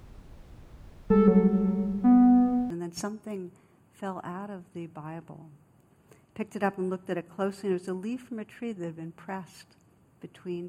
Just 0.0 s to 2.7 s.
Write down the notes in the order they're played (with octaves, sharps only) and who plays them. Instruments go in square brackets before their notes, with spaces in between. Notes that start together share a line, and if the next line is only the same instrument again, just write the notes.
[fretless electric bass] G3 G#3 [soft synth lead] A4
[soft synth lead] F#3
B3